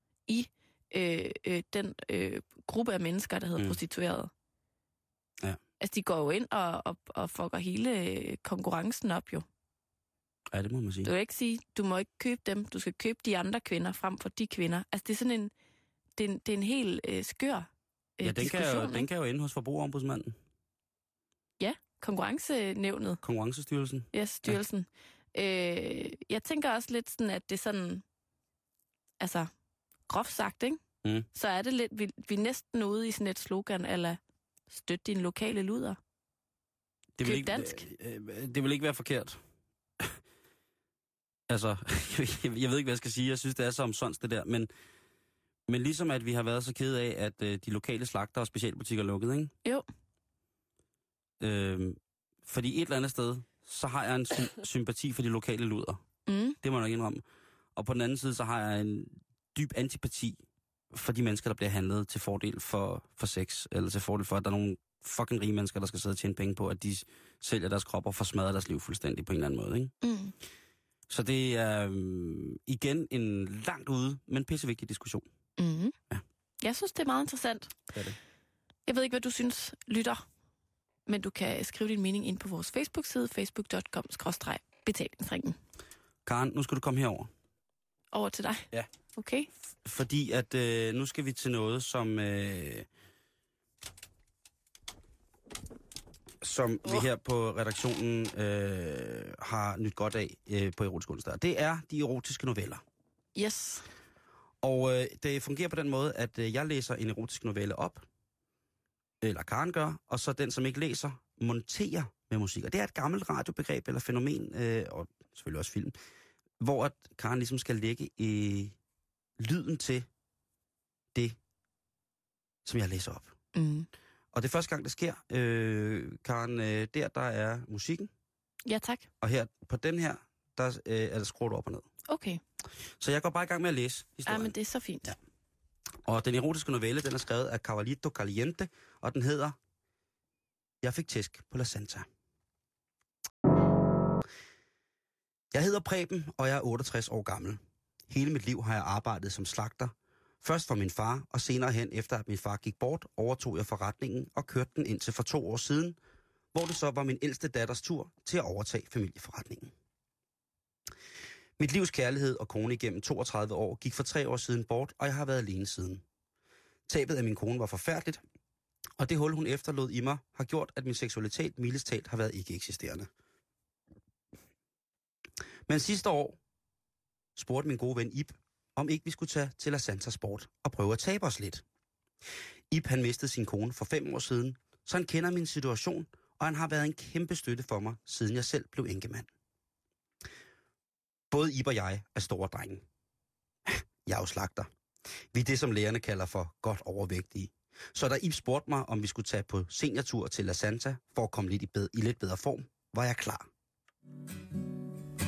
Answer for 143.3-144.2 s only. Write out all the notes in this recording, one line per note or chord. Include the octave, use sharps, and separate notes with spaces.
F#1 F#2 C#3 E3